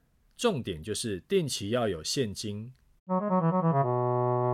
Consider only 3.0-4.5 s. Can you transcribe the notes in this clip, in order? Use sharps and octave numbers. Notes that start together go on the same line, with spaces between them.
F#3
G#3
F#3
E3
F#3
E3
C#3
B2